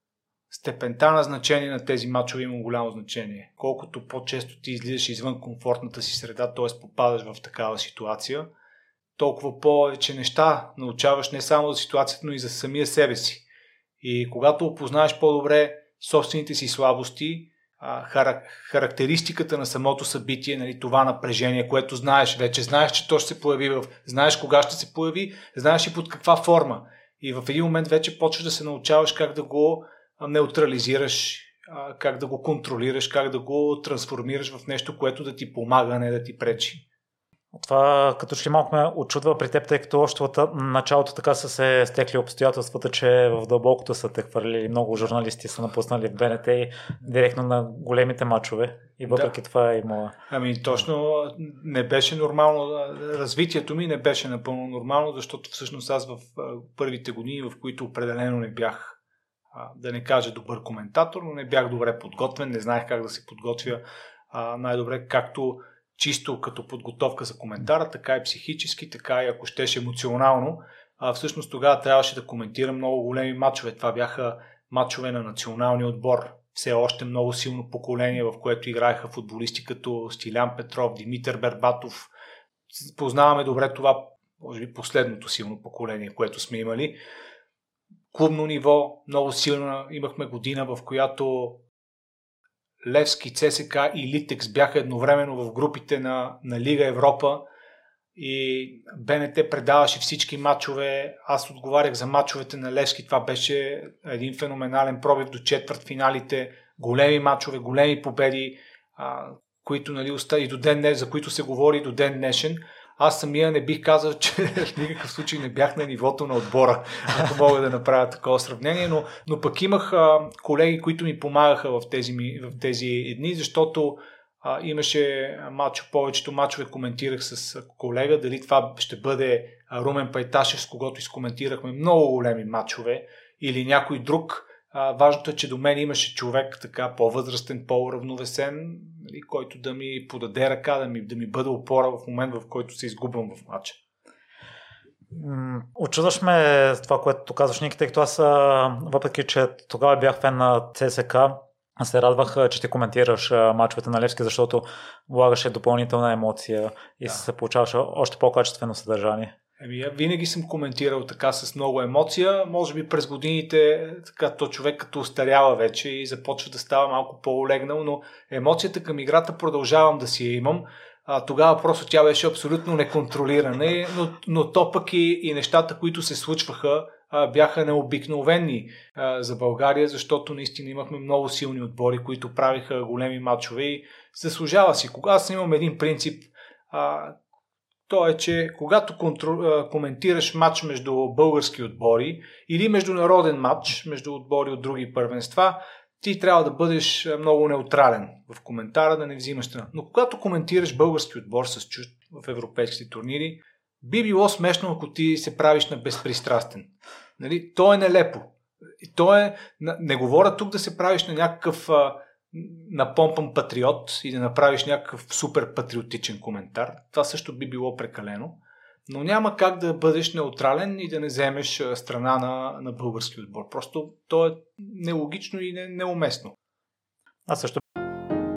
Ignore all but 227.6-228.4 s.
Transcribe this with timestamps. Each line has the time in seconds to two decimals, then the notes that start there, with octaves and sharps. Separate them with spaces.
227.76 F1 F4
228.10 F2 D#3 G#3 D#4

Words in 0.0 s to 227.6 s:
степента на значение на тези мачове има голямо значение. Колкото по-често ти излизаш извън комфортната си среда, т.е. попадаш в такава ситуация, толкова повече неща научаваш не само за ситуацията, но и за самия себе си. И когато опознаеш по-добре собствените си слабости, характеристиката на самото събитие, нали, това напрежение, което знаеш вече, знаеш, че то ще се появи, знаеш кога ще се появи, знаеш и под каква форма. И в един момент вече почваш да се научаваш как да го неутрализираш, как да го контролираш, как да го трансформираш в нещо, което да ти помага, а не да ти пречи. Това като ще малко ме очудва при теб, тъй като още от началото така са се стекли обстоятелствата, че в дълбокото са те хвърлили. Много журналисти са напуснали в БНТ и директно на големите матчове. И въпреки да. това е има... Ами точно не беше нормално. Развитието ми не беше напълно нормално, защото всъщност аз в първите години, в които определено не бях да не кажа добър коментатор, но не бях добре подготвен, не знаех как да се подготвя най-добре, както чисто като подготовка за коментара, така и психически, така и ако щеше емоционално. А, всъщност тогава трябваше да коментирам много големи матчове. Това бяха матчове на националния отбор. Все още много силно поколение, в което играеха футболисти като Стилян Петров, Димитър Бербатов. Познаваме добре това, може би последното силно поколение, което сме имали. Клубно ниво, много силно. Имахме година, в която Левски, ЦСК и Литекс бяха едновременно в групите на, на Лига Европа и БНТ предаваше всички матчове. Аз отговарях за матчовете на Левски. Това беше един феноменален пробив до четвърт финалите. Големи матчове, големи победи, а, които нали, и до ден, за които се говори до ден днешен. Аз самия не бих казал, че в никакъв случай не бях на нивото на отбора, ако мога да направя такова сравнение, но, но пък имах а, колеги, които ми помагаха в тези, в тези дни, защото а, имаше матч, повечето матчове коментирах с колега, дали това ще бъде Румен Пайташев, с когото изкоментирахме много големи матчове, или някой друг, а, важното е, че до мен имаше човек така по-възрастен, по-равновесен, нали, който да ми подаде ръка, да ми, да ми бъде опора в момент, в който се изгубвам в матча. Очудваш ме това, което казваш, Ники, тъй като аз, въпреки че тогава бях фен на ЦСК, се радвах, че ти коментираш мачовете на Левски, защото влагаше допълнителна емоция и да. се получаваше още по-качествено съдържание. Еми, винаги съм коментирал така с много емоция. Може би през годините така, то човек като устарява вече и започва да става малко по-олегнал, но емоцията към играта продължавам да си я имам. А, тогава просто тя беше абсолютно неконтролирана, но, но то пък и, и нещата, които се случваха, бяха необикновени а, за България, защото наистина имахме много силни отбори, които правиха големи матчове и заслужава си. Кога аз имам един принцип, а, то е, че когато контрол, коментираш матч между български отбори или международен матч между отбори от други първенства, ти трябва да бъдеш много неутрален в коментара, да не взимаш страна. Но когато коментираш български отбор с чужд в европейските турнири, би било смешно, ако ти се правиш на безпристрастен. Нали? То е нелепо. То е, не говоря тук да се правиш на някакъв напомпан патриот и да направиш някакъв супер патриотичен коментар. Това също би било прекалено. Но няма как да бъдеш неутрален и да не вземеш страна на, на български отбор. Просто то е нелогично и не, неуместно. А също